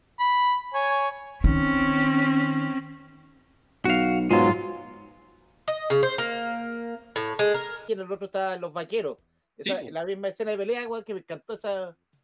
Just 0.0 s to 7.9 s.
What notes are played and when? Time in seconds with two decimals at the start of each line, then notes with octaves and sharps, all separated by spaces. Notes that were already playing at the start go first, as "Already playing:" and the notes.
0.20 B5
0.74 C#5 G#5
1.44 D#3 C4 C#4
3.85 B1 F#4 F5
4.31 G#2 B2 F#3 G#3 F4
5.68 D#5
5.90 C#3
6.03 C5
6.18 A#3
7.16 A2
7.39 G#3
7.54 A#4